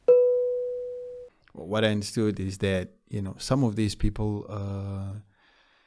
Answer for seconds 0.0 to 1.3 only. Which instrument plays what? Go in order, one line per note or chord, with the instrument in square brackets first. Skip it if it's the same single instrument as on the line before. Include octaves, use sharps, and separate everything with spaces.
[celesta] B4